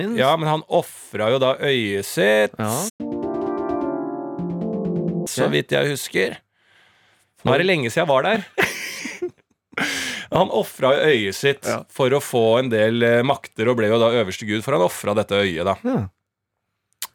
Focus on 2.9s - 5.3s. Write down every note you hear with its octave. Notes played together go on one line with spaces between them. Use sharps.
A#3 D4
D4 F4
E4 G4
D4 F4
G4
D4 F4
E4 G4
D4 F4
C#4 E4
F3
F3
A3
G3
F3
E3
F3